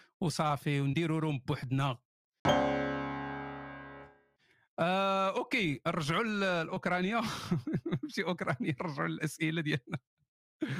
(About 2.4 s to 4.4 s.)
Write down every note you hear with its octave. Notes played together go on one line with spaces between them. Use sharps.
C#2 C#3 B3 C5 D5 G7